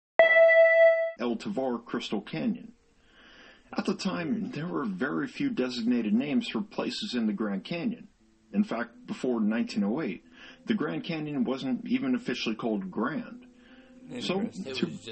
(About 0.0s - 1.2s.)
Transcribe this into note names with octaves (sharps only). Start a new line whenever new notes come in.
E5